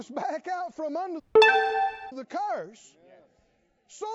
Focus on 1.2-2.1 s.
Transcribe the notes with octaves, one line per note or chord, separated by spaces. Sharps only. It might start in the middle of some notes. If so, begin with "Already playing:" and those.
A4
A5
G5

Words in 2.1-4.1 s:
the curse so